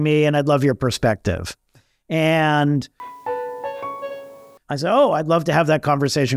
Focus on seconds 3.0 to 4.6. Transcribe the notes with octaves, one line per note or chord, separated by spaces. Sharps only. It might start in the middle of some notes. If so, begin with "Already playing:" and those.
Already playing: B5
B4 A5
C#5 A5
C#6
C#5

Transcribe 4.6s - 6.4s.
I said, Oh, I'd love to have that conversation.